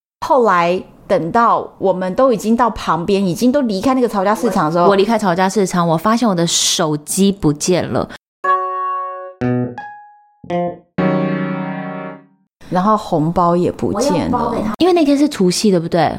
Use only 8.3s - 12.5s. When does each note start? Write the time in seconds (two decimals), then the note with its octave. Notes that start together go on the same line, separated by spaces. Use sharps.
8.44 F#4 C#5
9.41 B2
9.78 G#5
10.50 F3
10.98 D#3 F#3 G3 C#4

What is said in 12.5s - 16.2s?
然后红包也不见了，因为那天是除夕，对不对？